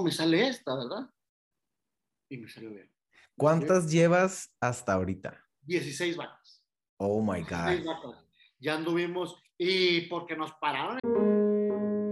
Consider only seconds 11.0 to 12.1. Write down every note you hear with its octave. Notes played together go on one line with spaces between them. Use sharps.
A#3
G#3
G#3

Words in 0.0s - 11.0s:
me sale esta, ¿verdad? Y me salió bien. ¿Cuántas llevas hasta ahorita? 16 vacas. Oh my 16 God. vacas. Ya anduvimos, y porque nos pararon